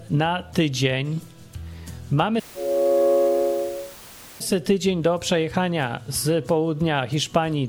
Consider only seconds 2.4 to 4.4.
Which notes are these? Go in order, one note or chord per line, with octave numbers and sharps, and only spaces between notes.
C4 F4 G#4 C#5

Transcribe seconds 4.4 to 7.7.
sobie tydzień do przejechania z południa Hiszpanii